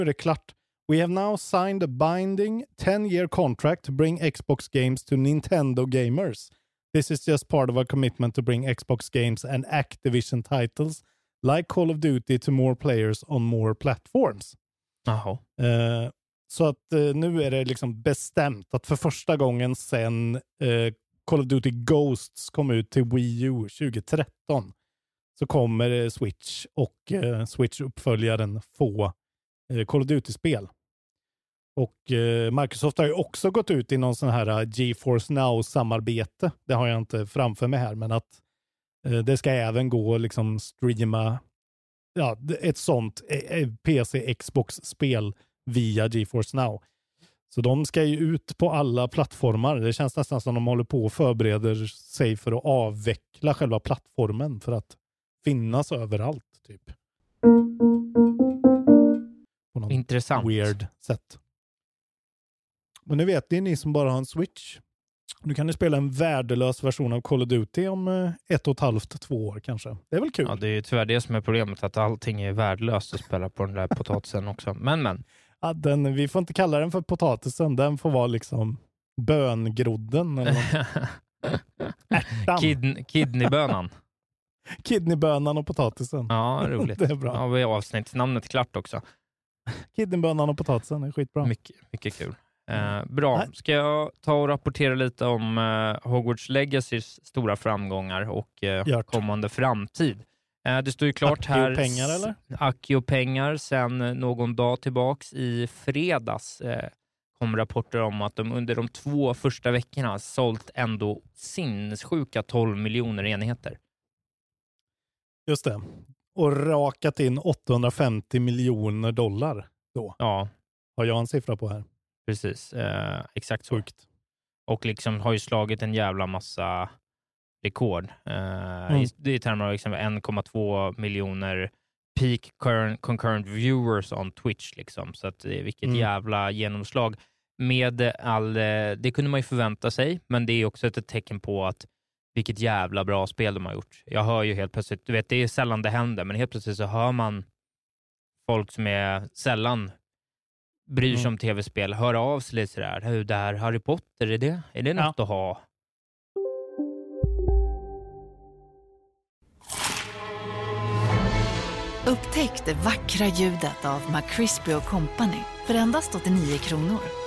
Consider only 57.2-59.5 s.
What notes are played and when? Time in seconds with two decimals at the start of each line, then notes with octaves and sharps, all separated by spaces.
57.43 A#3
57.80 A#3
58.15 A#3
58.39 C4
58.64 C4
58.87 A#3 D4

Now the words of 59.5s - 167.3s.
På något Intressant. weird sätt. Men nu vet ni, ni som bara har en Switch. Nu kan ni spela en värdelös version av Call of Duty om eh, ett och ett halvt, två år kanske. Det är väl kul? Ja, det är ju tyvärr det som är problemet, att allting är värdelöst att spela på den där potatisen också. Men, men. Ja, den, vi får inte kalla den för potatisen. Den får vara liksom böngrodden. Eller. Ärtan. Kid, kidneybönan. Kidneybönan och potatisen. Ja, roligt. Det är bra. Ja, vi har avsnittsnamnet klart också. Kidneybönan och potatisen är skitbra. Mycket, mycket kul. Eh, bra. Nej. Ska jag ta och rapportera lite om eh, Hogwarts Legacys stora framgångar och eh, kommande framtid? Eh, det står ju klart Accio här... pengar, eller? Accio-pengar sen eh, någon dag tillbaks. I fredags eh, kom rapporter om att de under de två första veckorna sålt ändå sinnessjuka 12 miljoner enheter. Just det. Och rakat in 850 miljoner dollar då. Ja, Har jag en siffra på här. Precis, eh, exakt så. Sjukt. Och liksom har ju slagit en jävla massa rekord. Eh, Mm. i, I termer av liksom 1,2 miljoner peak current, concurrent viewers on Twitch. Liksom. Så att, det är vilket Mm. jävla genomslag. Med all, eh, det kunde man ju förvänta sig, men det är också ett tecken på att vilket jävla bra spel de har gjort. Jag hör ju helt plötsligt, du vet, det är sällan det händer, men helt plötsligt så hör man folk som är sällan bryr sig Mm. om tv-spel höra av sig lite sådär. Hur det här Harry Potter, är det, är det något att ha? Upptäck det vackra ljudet av McCrispy Company för endast 89 kronor.